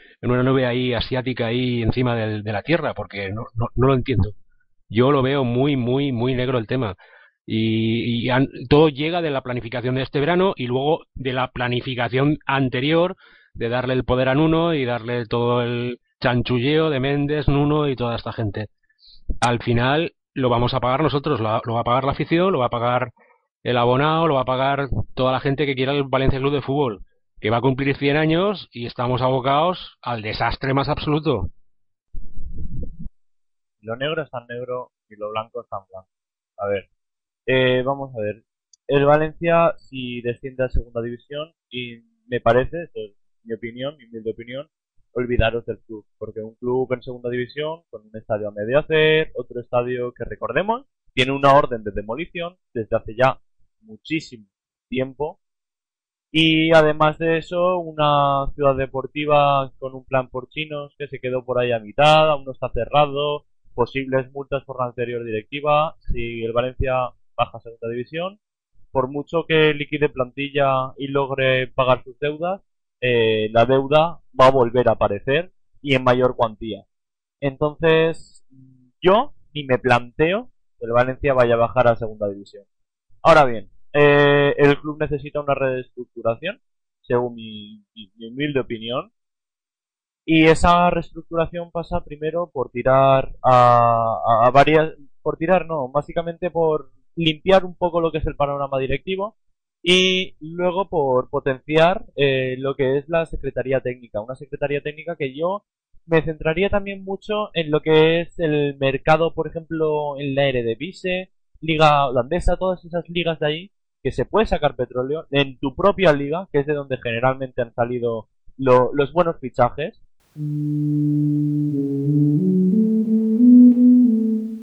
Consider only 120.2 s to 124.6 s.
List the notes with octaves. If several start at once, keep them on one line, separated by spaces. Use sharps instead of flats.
D3
C#3
D3
F#3
A3
A3
B3
B3
A3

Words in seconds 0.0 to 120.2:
en una nube ahí asiática ahí encima de la tierra, porque no, no, no, lo entiendo. Yo lo veo muy, muy, muy negro el tema. Y, todo llega de la planificación de este verano y luego de la planificación anterior de darle el poder a Nuno y darle todo el chanchulleo de Méndez, Nuno y toda esta gente. Al final, lo vamos a pagar nosotros, lo, va a pagar la afición, lo va a pagar el abonado, lo va a pagar toda la gente que quiera el Valencia Club de Fútbol, que va a cumplir 100 años y estamos abocados al desastre más absoluto. Lo negro es tan negro y lo blanco es tan blanco. A ver, eh, vamos a ver. El Valencia, si desciende a segunda división, y me parece, es mi opinión, mi humilde opinión, olvidaros del club, porque un club en segunda división, con un estadio a medio hacer, otro estadio que recordemos, tiene una orden de demolición desde hace ya muchísimo tiempo, y además de eso, una ciudad deportiva con un plan por chinos que se quedó por ahí a mitad, aún no está cerrado, posibles multas por la anterior directiva, si el Valencia baja segunda división, por mucho que liquide plantilla y logre pagar sus deudas, eh, la deuda va a volver a aparecer y en mayor cuantía. Entonces, yo ni me planteo que el Valencia vaya a bajar a segunda división. Ahora bien, eh, el club necesita una reestructuración, según mi, humilde opinión, y esa reestructuración pasa primero por tirar a, a, varias, por tirar no, básicamente por limpiar un poco lo que es el panorama directivo y luego por potenciar eh, lo que es la secretaría técnica, una secretaría técnica que yo me centraría también mucho en lo que es el mercado, por ejemplo, en la Eredivisie, liga holandesa, todas esas ligas de ahí que se puede sacar petróleo en tu propia liga, que es de donde generalmente han salido los buenos fichajes,